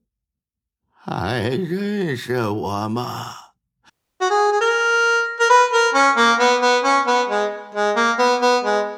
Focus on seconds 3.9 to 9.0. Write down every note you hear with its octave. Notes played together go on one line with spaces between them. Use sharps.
F#4
G#4
G#4
A#4
A#4
B4
A#4
C#4
A#3
B3
B3
C#4
B3
G#3
G#3
A#3
B3
B3
G#3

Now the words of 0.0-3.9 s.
还认识我吗？